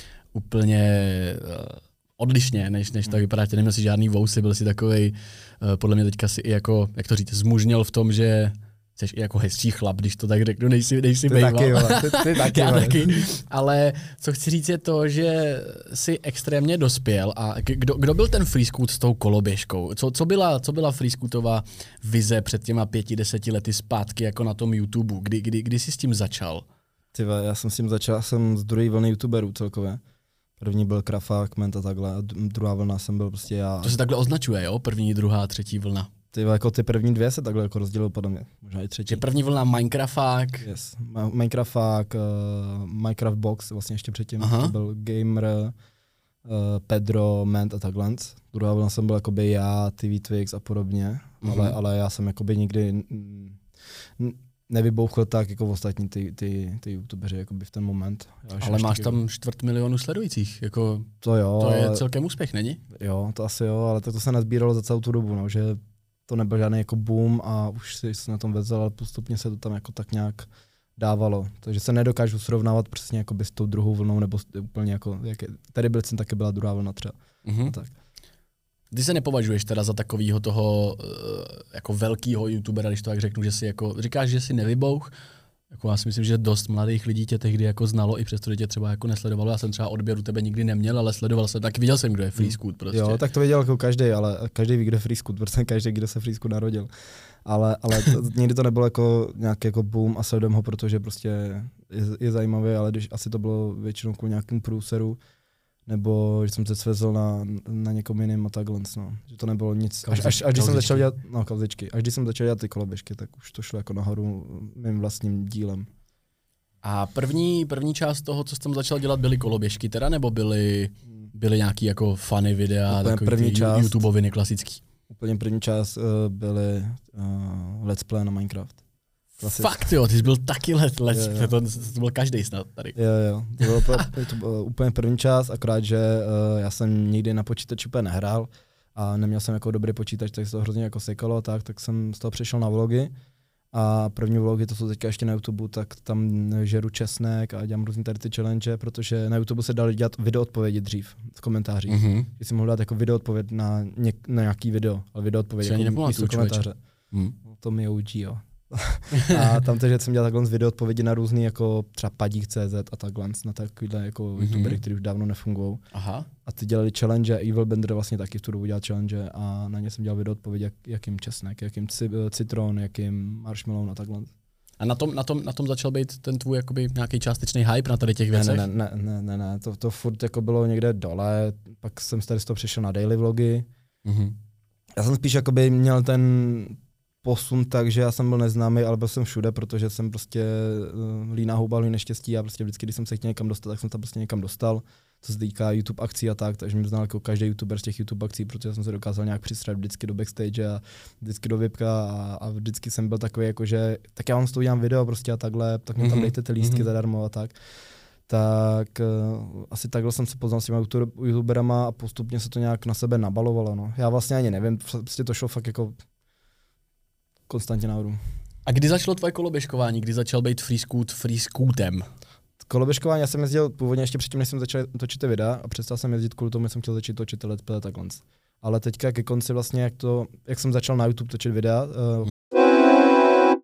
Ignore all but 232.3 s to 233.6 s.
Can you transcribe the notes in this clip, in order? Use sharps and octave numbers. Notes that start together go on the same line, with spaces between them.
C4 C#4 E4 F#4 B4 C5